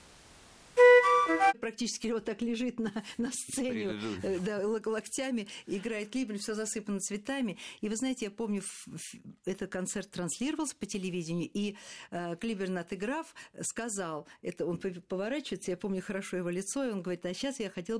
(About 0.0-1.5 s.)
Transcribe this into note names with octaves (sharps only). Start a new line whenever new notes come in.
B4
D6
E4
G5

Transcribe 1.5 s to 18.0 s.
практически вот так лежит на, на сцене, э, да, локтями, играет либо все засыпано цветами. И вы знаете, я помню, этот концерт транслировался по телевидению, и э, Клиберн, отыграв, сказал, это он поворачивается, я помню хорошо его лицо, и он говорит, а сейчас я хотел